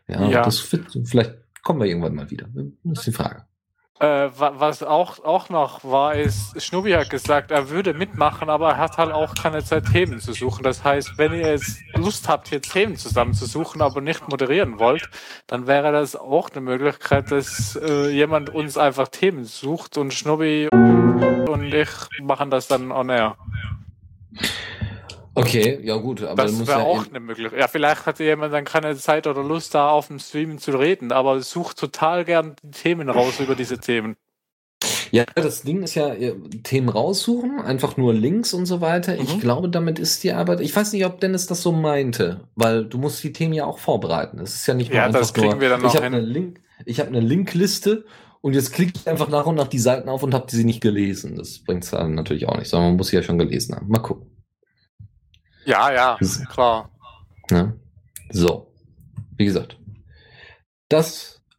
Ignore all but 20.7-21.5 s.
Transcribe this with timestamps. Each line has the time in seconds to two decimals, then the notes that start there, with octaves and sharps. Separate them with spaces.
20.72 A#2 F#4
20.89 F3
21.05 B2
21.22 C5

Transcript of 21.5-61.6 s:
und ich machen das dann on air. Okay, ja gut, aber das wäre ja auch eine Möglichkeit. Ja, vielleicht hat jemand dann keine Zeit oder Lust, da auf dem Stream zu reden, aber sucht total gern die Themen raus über diese Themen. Ja, das Ding ist ja Themen raussuchen, einfach nur Links und so weiter. Mhm. Ich glaube, damit ist die Arbeit. Ich weiß nicht, ob Dennis das so meinte, weil du musst die Themen ja auch vorbereiten. Es ist ja nicht nur ja, einfach das kriegen nur, wir dann noch ich habe eine Link, ich habe eine Linkliste und jetzt klicke ich einfach nach und nach die Seiten auf und habe sie nicht gelesen. Das bringt es dann natürlich auch nicht, sondern man muss sie ja schon gelesen haben. Mal gucken. Ja, ja, klar. Ja. So, wie gesagt, das